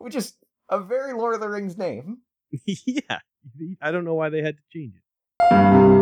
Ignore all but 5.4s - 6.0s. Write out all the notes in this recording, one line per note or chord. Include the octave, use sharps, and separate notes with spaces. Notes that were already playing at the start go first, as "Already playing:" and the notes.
Already playing: F5
G2
C3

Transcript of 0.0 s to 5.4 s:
Which is a very Lord of the Rings name. yeah, I don't know why they had to change it.